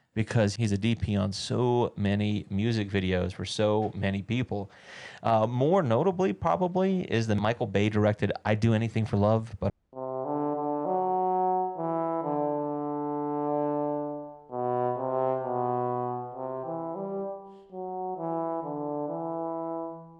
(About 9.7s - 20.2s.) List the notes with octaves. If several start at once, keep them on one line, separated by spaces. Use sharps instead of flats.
C3
D3
D3
F#3
E3
D3
B2
C3
B2
C3
E3
G3
F#3
E3
D3
E3